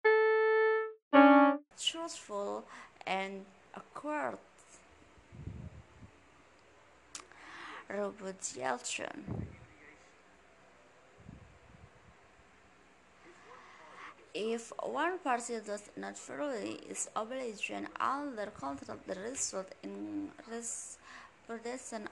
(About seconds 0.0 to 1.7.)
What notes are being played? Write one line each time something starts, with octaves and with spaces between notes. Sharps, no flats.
A4
C#4 D4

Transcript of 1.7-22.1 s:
truthful and accurate. Repudiation. If one party does not fully its obligation under contract, the result in repudiation